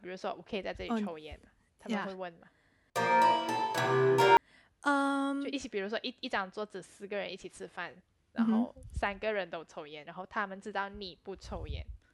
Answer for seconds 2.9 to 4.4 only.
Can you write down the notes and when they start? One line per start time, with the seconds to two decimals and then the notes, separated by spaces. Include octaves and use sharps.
2.96 F3 A#3
3.22 E4
3.49 A4
3.75 C3 E3
4.18 D3 F4 A#4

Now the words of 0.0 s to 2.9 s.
比如说，我可以在这哦里抽烟吗？他们会问嘛？